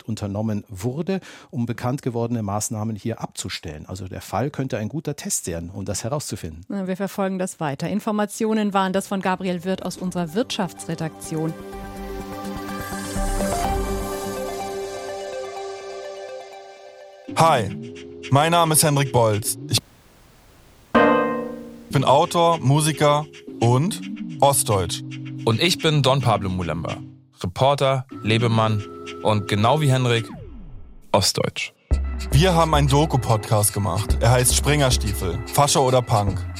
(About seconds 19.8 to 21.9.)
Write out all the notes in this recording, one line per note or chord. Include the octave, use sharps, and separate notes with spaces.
A#3 B3 D4 C5 D#5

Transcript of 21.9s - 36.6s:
bin Autor, Musiker und Ostdeutsch. Und ich bin Don Pablo Mulemba, Reporter, Lebemann und genau wie Hendrik, Ostdeutsch. Wir haben einen Doku-Podcast gemacht. Er heißt Springerstiefel, Fascher oder Punk.